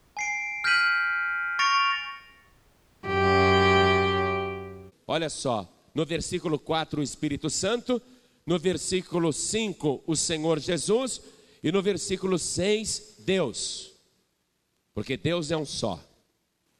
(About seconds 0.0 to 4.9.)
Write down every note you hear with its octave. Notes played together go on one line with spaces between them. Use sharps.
G#5 C7 D7
F6 G6 A#6 B6 D#7 F#7
C#6 A6 A#6 C#7 D7 F7
F#2 G4